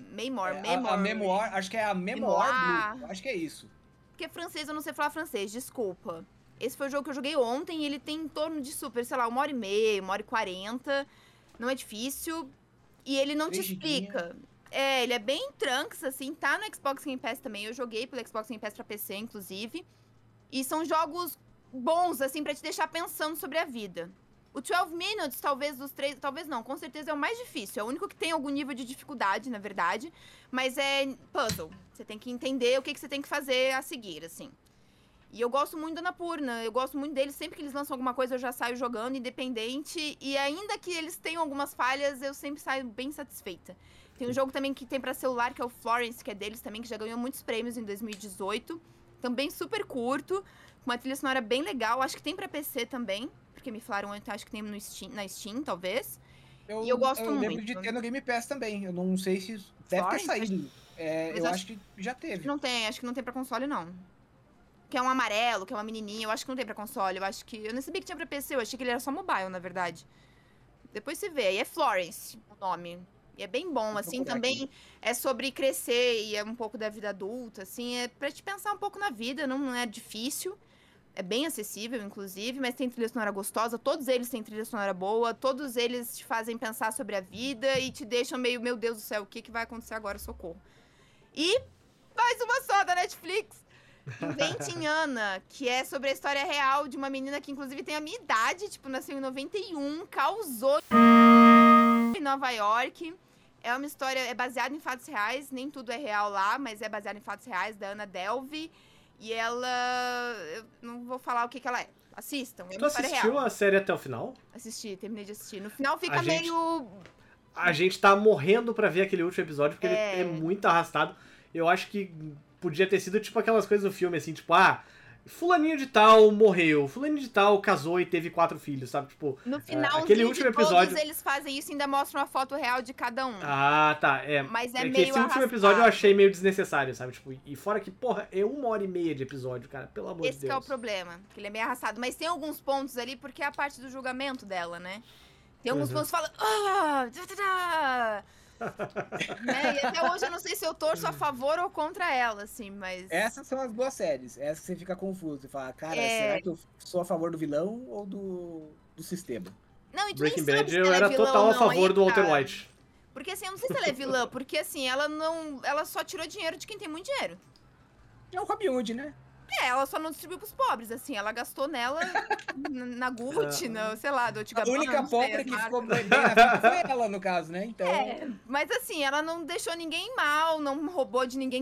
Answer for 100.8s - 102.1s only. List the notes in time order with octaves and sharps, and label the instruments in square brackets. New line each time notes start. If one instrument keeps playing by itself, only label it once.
[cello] A#3 [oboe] D#5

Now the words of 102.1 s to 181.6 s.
em Nova York. É uma história, é baseada em fatos reais, nem tudo é real lá, mas é baseado em fatos reais, da Ana Delvey. E ela. Eu não vou falar o que, que ela é. Assistam, é Tu assistiu real. a série até o final? Assisti, terminei de assistir. No final fica A gente- meio. A gente tá morrendo pra ver aquele último episódio, porque É. ele é muito arrastado. Eu acho que podia ter sido tipo aquelas coisas do filme, assim, tipo, ah, fulaninho de tal morreu, fulaninho de tal casou e teve quatro filhos, sabe? Tipo, No final, aquele último episódio- eles fazem isso e ainda mostram a foto real de cada um. ah, tá, é. Mas é que meio esse último arrastado. episódio eu achei meio desnecessário, sabe? Tipo, e fora que, porra, é uma hora e meia de episódio, cara, pelo amor Esse de que é o Deus. problema, que ele é meio arrastado. Mas tem alguns pontos ali, porque é a parte do julgamento dela, né? Tem alguns Uhum. pontos que falam... Ah. né? E até hoje eu não sei se eu torço a favor ou contra ela, assim, mas... Essas são as boas séries. Essas que você fica confuso. Você fala, cara, É. será que eu sou a favor do vilão ou do, do sistema? Não, e tu Breaking Bad eu é era vilã total a favor aí do Walter. White. Porque assim, eu não sei se ela é vilã, porque assim, ela não... Ela só tirou dinheiro de quem tem muito dinheiro. É o Robin Hood, né? É, ela só não distribuiu pros pobres, assim. Ela gastou nela na, Gucci, na, sei lá, do Dolce A Gabbana, única sei, pobre as que ficou bem na vida foi ela, no caso, né? Então, É, mas assim, ela não deixou ninguém mal, não roubou de ninguém